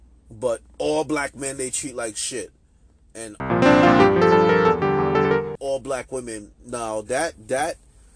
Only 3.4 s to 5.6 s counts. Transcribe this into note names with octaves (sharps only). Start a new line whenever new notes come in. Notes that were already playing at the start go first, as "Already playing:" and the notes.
Already playing: C2
A#2 F3
C4
C2 D4
A#2 F3 F4
G2 G4
F3
A4
G2 A4
F3 A#4
E2 A4
D3 G3 G4
E2
D3 G3 A4
A4
A#4